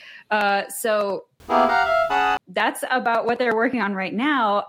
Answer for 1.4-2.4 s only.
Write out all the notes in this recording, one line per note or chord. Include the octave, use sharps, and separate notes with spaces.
A#3 B3 E4 G4 G#4
G4 F5 F#5 A#5
E5 F5
C#4 G#4 F#5 A5 B5 D#6